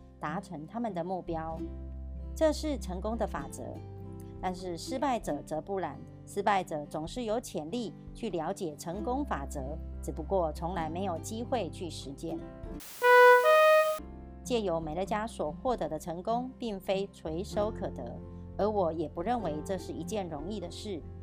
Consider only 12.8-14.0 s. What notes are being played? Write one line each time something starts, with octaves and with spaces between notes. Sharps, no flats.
B4
D#5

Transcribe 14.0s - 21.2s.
借由美乐家所获得的成功，并非垂手可得，而我也不认为这是一件容易的事。